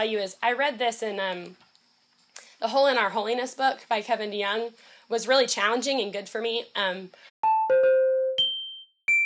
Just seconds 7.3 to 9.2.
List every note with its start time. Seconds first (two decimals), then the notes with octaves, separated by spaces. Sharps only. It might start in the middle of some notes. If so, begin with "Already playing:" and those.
7.43 A5
7.70 C5
7.83 C5
8.38 G7
9.08 D7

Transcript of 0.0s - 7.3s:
you is I read this in um, the Hole in Our Holiness book by Kevin DeYoung was really challenging and good for me. Um,